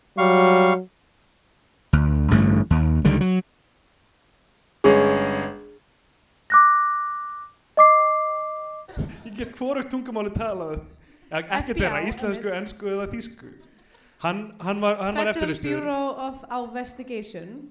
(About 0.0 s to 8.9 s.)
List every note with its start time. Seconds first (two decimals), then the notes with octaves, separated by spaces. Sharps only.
0.18 F#3 G3 F5 C#6
1.93 D2
2.31 A1 G2 D3 A3
2.71 D#2
3.05 C#2 D3 D#3 G3
3.21 F#3
4.84 G1 G#3 C#4 G#4
6.50 D6 F#6 A#6
7.77 D#5 D6 C7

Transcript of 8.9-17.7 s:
ég get hvorugt tungumáli talað Ekki þeirra, íslensku, einmitt. ensku eða þýsku. Hann, hann var, hann var Federal eftirlistur Bureau of Investigation.